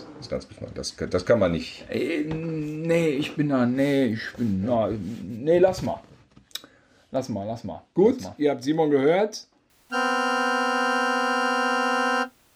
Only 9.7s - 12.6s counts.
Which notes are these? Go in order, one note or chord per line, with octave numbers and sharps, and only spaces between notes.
B3 C4 F6 G6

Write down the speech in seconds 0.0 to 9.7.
Das ist ganz Geschmack, das, das kann man nicht. Äh, nee, ich bin da, nee, ich bin, na, nee, lass mal. Lass mal, lass mal. Gut, Lass mal. ihr habt Simon gehört.